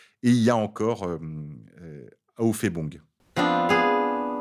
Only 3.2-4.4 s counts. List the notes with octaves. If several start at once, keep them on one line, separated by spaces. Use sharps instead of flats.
F3 B3 C4 D4
B3 G#4 F5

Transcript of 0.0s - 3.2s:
et il y a encore euh, euh, Aoufebong.